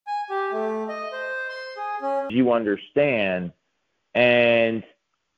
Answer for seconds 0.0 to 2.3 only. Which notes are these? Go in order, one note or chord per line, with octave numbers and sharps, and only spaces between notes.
G#5
G4
A3
D#5
C5
C6
G#4
C#4